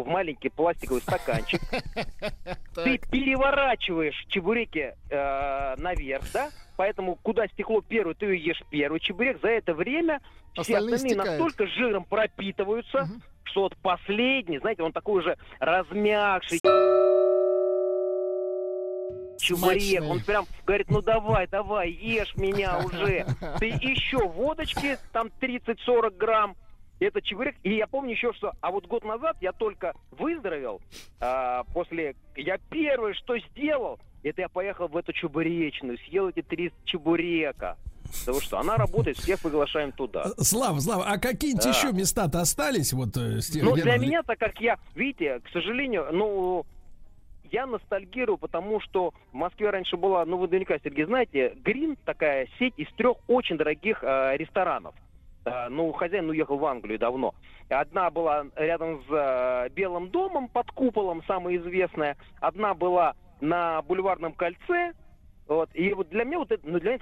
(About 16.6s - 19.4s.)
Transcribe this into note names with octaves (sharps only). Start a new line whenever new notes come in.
F#4 D5 D#5 E6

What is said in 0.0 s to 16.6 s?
в маленький пластиковый стаканчик, ты переворачиваешь чебуреки э, наверх, да? Поэтому куда стекло первое, ты ешь первый чебурек. За это время все Остальные остальные стекают. настолько жиром пропитываются, что вот последний, знаете, он такой уже размягший